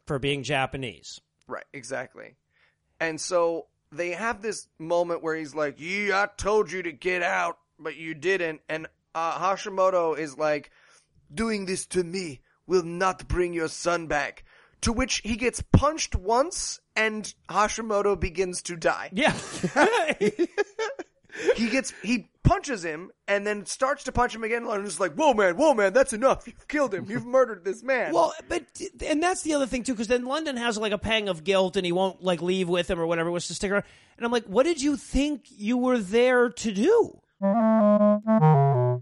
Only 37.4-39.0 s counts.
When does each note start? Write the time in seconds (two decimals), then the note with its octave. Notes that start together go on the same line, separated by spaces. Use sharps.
37.42 G3
37.54 A#3
37.61 A3
37.80 G#3
37.99 G#3
38.27 A3
38.40 D#3
38.55 C#3
38.74 B2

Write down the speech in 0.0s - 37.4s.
for being Japanese. Right, exactly. And so they have this moment where he's like, "Yeah, I told you to get out, but you didn't." And uh, Hashimoto is like, "Doing this to me will not bring your son back." To which he gets punched once, and Hashimoto begins to die. Yeah. He gets he punches him, and then starts to punch him again. And is like, "Whoa, man! Whoa, man! That's enough! You've killed him! You've murdered this man!" well, but, and that's the other thing too, because then London has like a pang of guilt and he won't like leave with him or whatever, was to stick around. And I'm like, what did you think you were there to do?